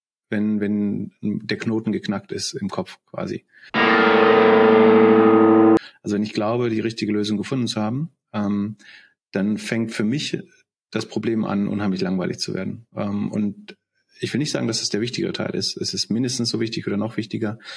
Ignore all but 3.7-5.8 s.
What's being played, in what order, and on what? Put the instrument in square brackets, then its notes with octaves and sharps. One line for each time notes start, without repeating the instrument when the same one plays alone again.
[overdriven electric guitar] A2 A#3